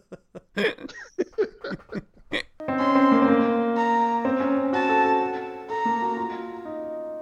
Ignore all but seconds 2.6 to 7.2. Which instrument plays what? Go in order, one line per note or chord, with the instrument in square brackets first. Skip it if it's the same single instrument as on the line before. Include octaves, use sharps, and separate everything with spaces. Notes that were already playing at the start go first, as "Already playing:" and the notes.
Already playing: [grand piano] D#4
C4
[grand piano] C#4 [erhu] C6
[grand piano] C4
A#3
C4
A#3
[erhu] A#5
[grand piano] C4
C#4
C#4
[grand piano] F#4 [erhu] A5
[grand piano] A4
A4
[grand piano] A4 [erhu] A#5
[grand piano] A#3
F#4
F4
D#4